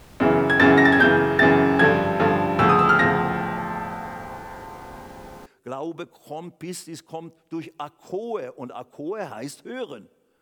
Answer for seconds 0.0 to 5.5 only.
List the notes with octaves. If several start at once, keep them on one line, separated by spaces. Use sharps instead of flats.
F#2 C#3 E3
G#6
F#2 C#3 E3 A6
A#6
A6
G#6
F#2 C#3 E3 G6
F#2 C#3 E3 A6
G2 D3 F3 G#6
G2 D3 F3
D2 C#3 F3 E6
D#6
E6
F6
D2 C#3 F3 A#6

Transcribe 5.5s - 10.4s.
Glaube kommt, Pistis kommt durch Akoe. Und Akoe heißt hören.